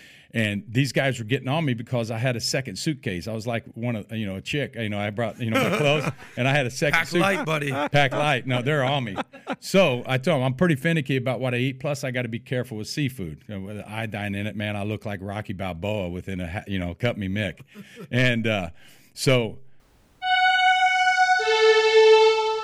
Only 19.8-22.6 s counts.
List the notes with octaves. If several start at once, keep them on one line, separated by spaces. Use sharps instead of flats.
F#5
A4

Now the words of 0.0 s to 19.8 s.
And these guys were getting on me because I had a second suitcase. I was like one of you know a chick. You know I brought you know my clothes, and I had a second Pack suit- light, buddy. Pack light. No, they're on me. So I told them I'm pretty finicky about what I eat. Plus, I got to be careful with seafood. You know, with iodine in it, man, I look like Rocky Balboa within a you know cut me Mick. And uh, so,